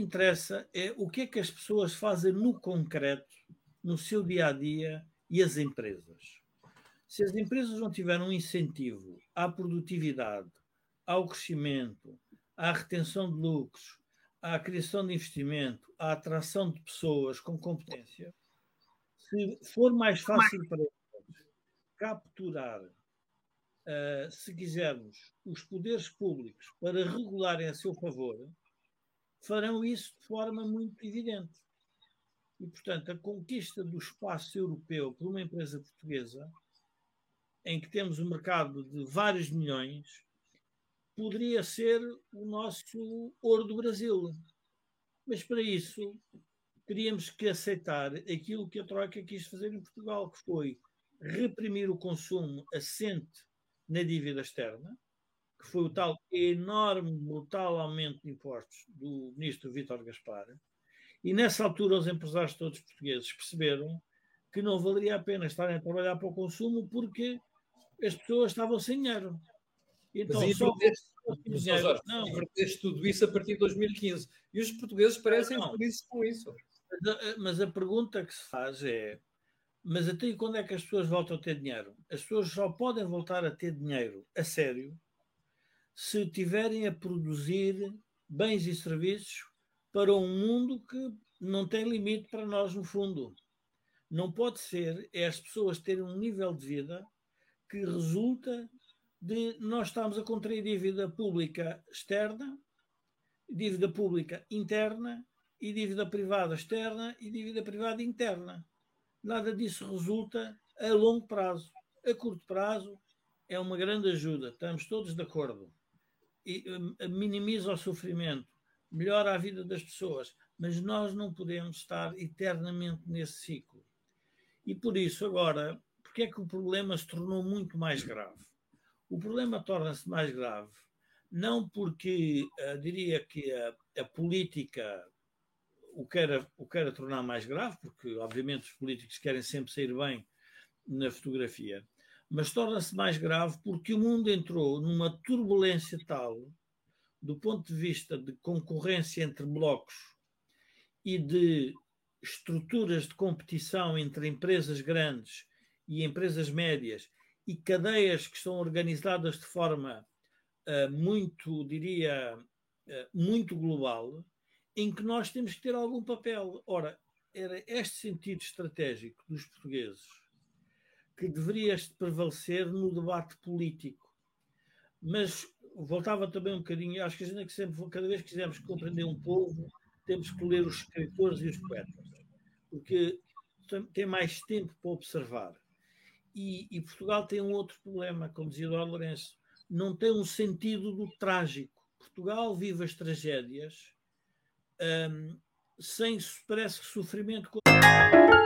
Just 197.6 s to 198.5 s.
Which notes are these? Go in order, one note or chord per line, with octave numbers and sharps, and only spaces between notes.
G#1 C5 E6
G#4 G#5 A#5
G#6
D4 E4 F4
A4 F6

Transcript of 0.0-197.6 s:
interessa é o que é que as pessoas fazem no concreto, no seu dia a dia e as empresas. Se as empresas não tiverem um incentivo à produtividade, ao crescimento, à retenção de lucros, à criação de investimento, à atração de pessoas com competência, se for mais fácil para eles capturar, uh, se quisermos, os poderes públicos para regularem a seu favor, farão isso de forma muito evidente. E, portanto, a conquista do espaço europeu por uma empresa portuguesa, em que temos um mercado de vários milhões, poderia ser o nosso ouro do Brasil. Mas para isso teríamos que aceitar aquilo que a Troika quis fazer em Portugal, que foi reprimir o consumo assente na dívida externa, que foi o tal enorme, brutal aumento de impostos do ministro Vítor Gaspar. E nessa altura os empresários todos portugueses perceberam que não valeria a pena estarem a trabalhar para o consumo porque as pessoas estavam sem dinheiro. Então, só dinheiro, não. tudo isso a partir de 2015. E os portugueses parecem não, felizes com isso. Mas a, mas a pergunta que se faz é mas até quando é que as pessoas voltam a ter dinheiro? As pessoas só podem voltar a ter dinheiro a sério se tiverem a produzir bens e serviços para um mundo que não tem limite para nós, no fundo. Não pode ser é as pessoas terem um nível de vida que resulta de nós estarmos a contrair dívida pública externa, dívida pública interna e dívida privada externa e dívida privada interna. Nada disso resulta a longo prazo. A curto prazo é uma grande ajuda, estamos todos de acordo. E, um, minimiza o sofrimento, melhora a vida das pessoas, mas nós não podemos estar eternamente nesse ciclo. E por isso, agora, porque é que o problema se tornou muito mais grave? O problema torna-se mais grave não porque uh, diria que a, a, política o queira, o queira tornar mais grave, porque obviamente os políticos querem sempre sair bem na fotografia, mas torna-se mais grave porque o mundo entrou numa turbulência tal do ponto de vista de concorrência entre blocos e de estruturas de competição entre empresas grandes e empresas médias e cadeias que são organizadas de forma uh, muito, diria, uh, muito global, em que nós temos que ter algum papel. Ora, era este sentido estratégico dos portugueses que deveria prevalecer no debate político. Mas voltava também um bocadinho, acho que a gente é que sempre, cada vez que quisermos compreender um povo, temos que ler os escritores e os poetas, porque tem mais tempo para observar. E, e Portugal tem um outro problema, como dizia o Lourenço, não tem um sentido do trágico. Portugal vive as tragédias um, sem, parece que, sofrimento com